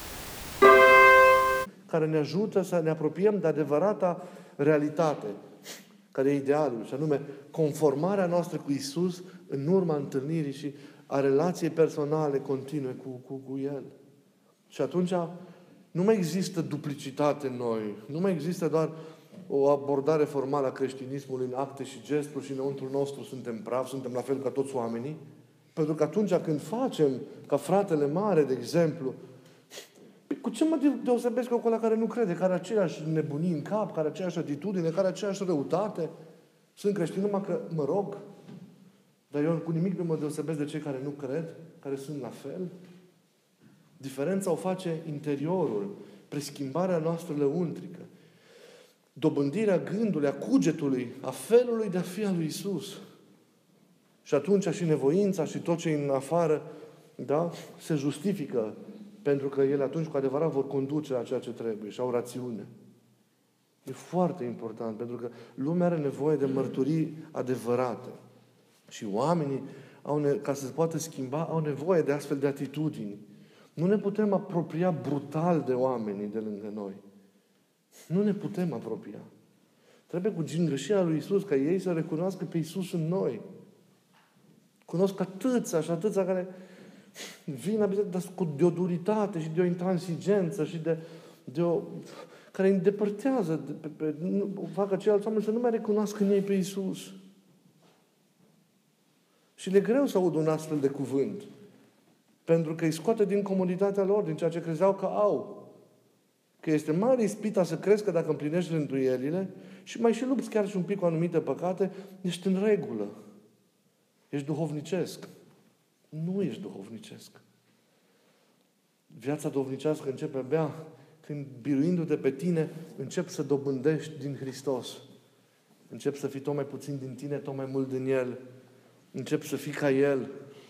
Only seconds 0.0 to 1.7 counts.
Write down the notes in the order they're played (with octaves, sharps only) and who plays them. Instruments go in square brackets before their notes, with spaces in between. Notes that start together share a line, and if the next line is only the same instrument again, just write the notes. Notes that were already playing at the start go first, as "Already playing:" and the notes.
[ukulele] G4 E5 [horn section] C5